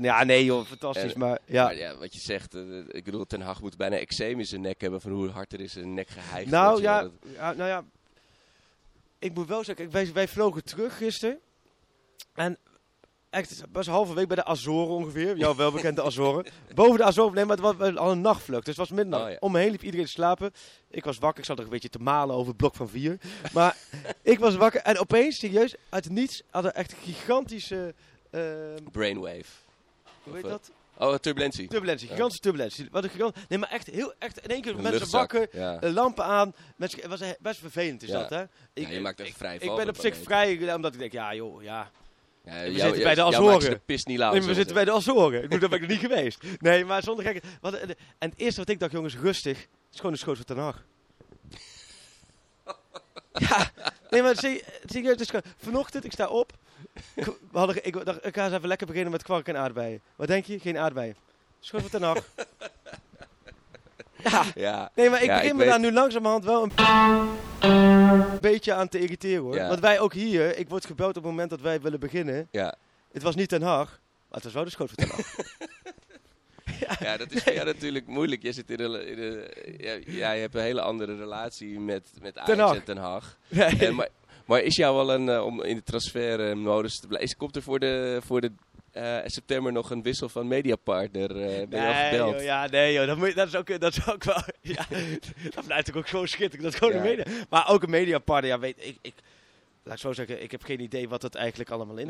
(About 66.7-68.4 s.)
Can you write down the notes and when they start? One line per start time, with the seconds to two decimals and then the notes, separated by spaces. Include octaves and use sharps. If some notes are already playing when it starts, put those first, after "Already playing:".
66.79 A3
67.64 G3